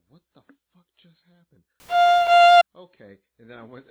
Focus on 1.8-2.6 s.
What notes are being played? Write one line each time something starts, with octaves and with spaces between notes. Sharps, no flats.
F5
F5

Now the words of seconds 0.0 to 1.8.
what the fuck just happened?